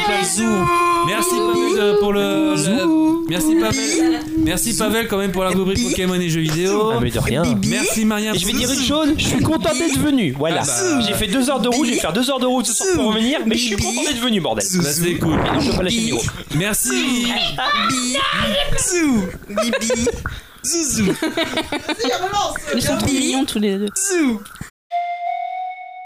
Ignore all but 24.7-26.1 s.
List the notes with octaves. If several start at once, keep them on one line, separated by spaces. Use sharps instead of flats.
F5
F#5